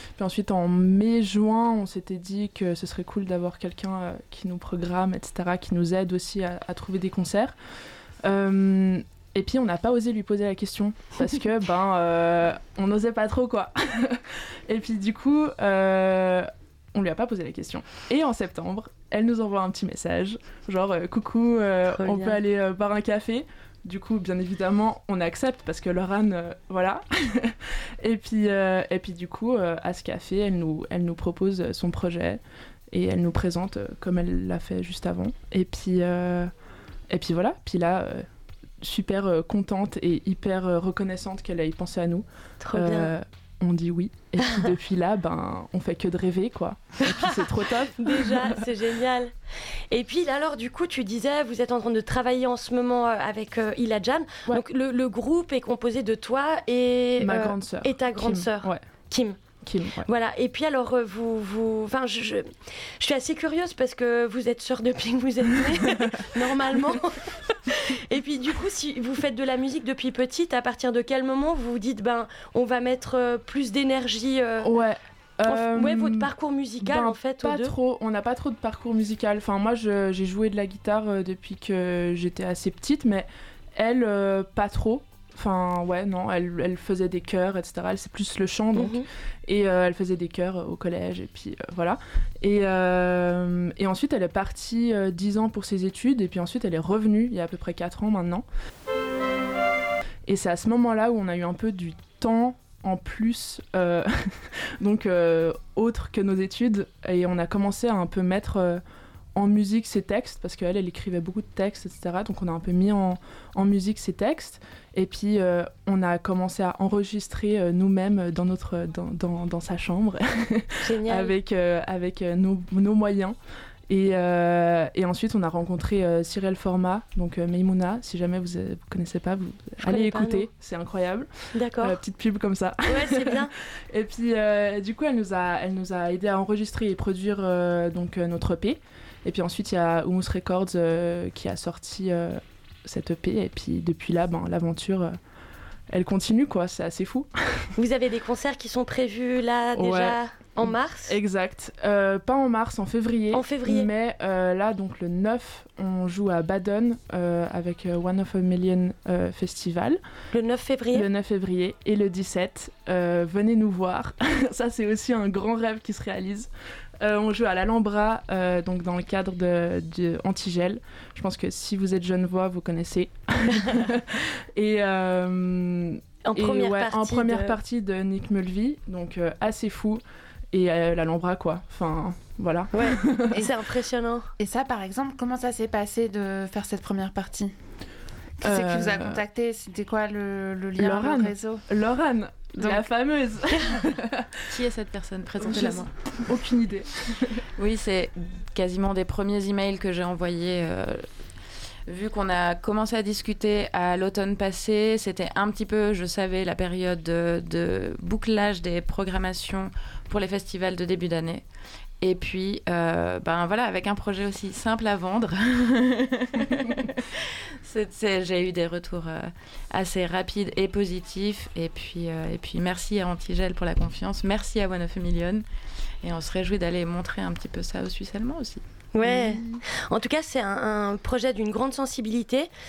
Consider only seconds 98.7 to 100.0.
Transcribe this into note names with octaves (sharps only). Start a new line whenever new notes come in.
G3 C4 A4 C5
C5 E5
D5 F5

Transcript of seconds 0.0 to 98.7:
Puis ensuite, en mai-juin, on s'était dit que ce serait cool d'avoir quelqu'un euh, qui nous programme, etc., qui nous aide aussi à, à trouver des concerts. Euh, et puis, on n'a pas osé lui poser la question parce que, ben, euh, on n'osait pas trop, quoi. et puis, du coup. euh, on lui a pas posé la question. Et en septembre, elle nous envoie un petit message, genre coucou, on bien. peut aller boire un café. Du coup, bien évidemment, on accepte parce que Laurane, euh, voilà. et puis, euh, et puis du coup, euh, à ce café, elle nous, elle nous propose son projet et elle nous présente euh, comme elle l'a fait juste avant. Et puis, et puis voilà. Puis là, super contente et hyper reconnaissante qu'elle ait pensé à nous. Trop bien. On dit oui. Et puis depuis là, ben, on fait que de rêver, quoi. Et puis c'est trop top. Déjà, c'est génial. Et puis alors, du coup, tu disais, vous êtes en train de travailler en ce moment euh, avec euh, Ilajan. Ouais. Donc le, le groupe est composé de toi et Ma euh, grande sœur. et ta grande Kim. sœur, Ouais, Kim. Kim, ouais. Voilà. Et puis alors, euh, vous, vous, enfin, je, je, je suis assez curieuse parce que vous êtes sœur depuis que vous êtes née, normalement. Et puis du coup, si vous faites de la musique depuis petite, à partir de quel moment vous vous dites, ben, on va mettre euh, plus d'énergie euh, Ouais. euh, ouais, votre parcours musical ben, en fait, Pas trop, on n'a pas trop de parcours musical. Enfin, moi, j'ai joué de la guitare euh, depuis que j'étais assez petite, mais elle, euh, pas trop. Enfin, ouais, non, elle, elle faisait des chœurs, etc. Elle c'est plus le chant, donc. Mhm. Et euh, elle faisait des chœurs au collège, et puis euh, voilà. Et, euh, et ensuite, elle est partie euh, 10 ans pour ses études, et puis ensuite, elle est revenue il y a à peu près 4 ans maintenant.